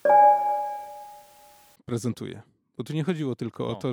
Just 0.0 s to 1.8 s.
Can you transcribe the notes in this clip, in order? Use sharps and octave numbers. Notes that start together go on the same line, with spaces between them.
D5 G#5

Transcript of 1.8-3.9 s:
prezentuje. Bo tu nie chodziło tylko o, o to,